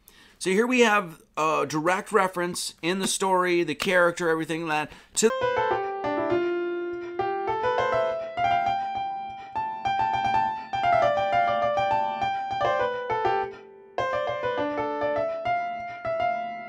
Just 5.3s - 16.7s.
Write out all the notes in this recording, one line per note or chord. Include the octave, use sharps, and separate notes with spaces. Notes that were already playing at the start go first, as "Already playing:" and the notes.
Already playing: C5
B4
A4
G4
D4
E4
F4
G4
A4
B4
C5
E5
F5
G5
F5
G5
G5
A5
G5
A5
G5
G5
A5
G5
F5
E5
D5
G5
F5
D5
D5
G5
A5
G5
G5
D5
C5
B4
A4
G4
C5
D5
C5
B4
D4
A4
D5
E5
F5
E5
F5